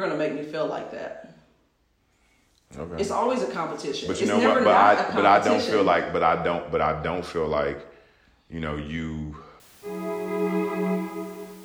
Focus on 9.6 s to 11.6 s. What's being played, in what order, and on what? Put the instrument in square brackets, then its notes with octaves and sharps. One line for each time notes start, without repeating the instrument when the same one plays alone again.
[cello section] F#3 E4 G#4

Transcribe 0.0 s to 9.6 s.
gonna make me feel like that. okay It's always a competition. But you it's know never what? But I but I don't feel like but I don't but I don't feel like you know you